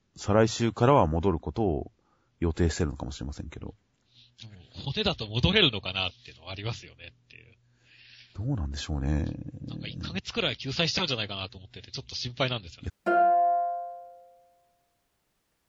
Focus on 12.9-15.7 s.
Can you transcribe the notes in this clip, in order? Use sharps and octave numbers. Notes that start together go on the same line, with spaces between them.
F4 C5 F5